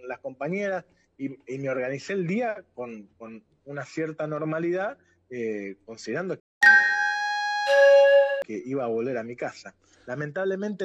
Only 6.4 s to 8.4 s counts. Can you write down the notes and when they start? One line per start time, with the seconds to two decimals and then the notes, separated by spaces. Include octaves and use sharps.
6.63 G#5 G6 A#6
7.67 C#5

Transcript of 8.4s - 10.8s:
que iba a volver a mi casa. Lamentablemente